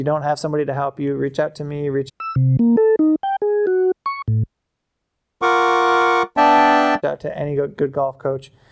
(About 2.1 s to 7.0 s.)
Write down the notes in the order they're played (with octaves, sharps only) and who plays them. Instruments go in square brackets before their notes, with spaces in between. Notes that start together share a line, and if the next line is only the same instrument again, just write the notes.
[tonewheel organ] E6
C3
A#3
A4
D#4
G5
G#4
F#4
C#6
A2
[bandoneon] F4 A#4 F#5 C#6 D6
B3 D4 D5 E5 G5 A5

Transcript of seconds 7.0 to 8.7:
out to any good golf coach,